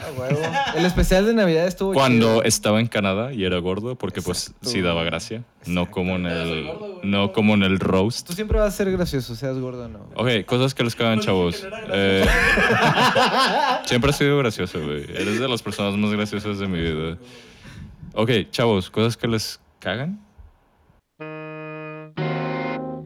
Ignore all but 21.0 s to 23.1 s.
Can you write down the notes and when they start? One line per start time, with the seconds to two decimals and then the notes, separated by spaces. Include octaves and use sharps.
21.20 D#3
22.18 D#2 D#3 F#3 C4 F4 F#4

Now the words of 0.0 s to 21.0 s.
Ah, huevo. El especial de Navidad estuvo Cuando chido. estaba en Canadá y era gordo, porque pues sí daba gracia. No como en el, gordo, güey. no como en el roast. Tú siempre vas a ser gracioso, seas gordo o no. Ok, cosas que les cagan, chavos. Eh, siempre has sido gracioso, güey. Eres de las personas más graciosas de mi vida. Ok, chavos, cosas que les cagan.